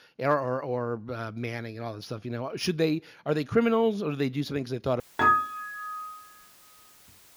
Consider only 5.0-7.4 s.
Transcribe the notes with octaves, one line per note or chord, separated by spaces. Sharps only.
D#6 G#6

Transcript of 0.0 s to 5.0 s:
or or, or uh, Manning and all this stuff. You know, should they are they criminals or do they do something because they thought